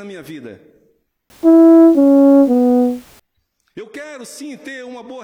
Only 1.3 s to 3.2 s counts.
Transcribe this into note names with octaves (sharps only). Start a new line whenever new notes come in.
E4
C#4
B3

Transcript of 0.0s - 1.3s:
minha vida.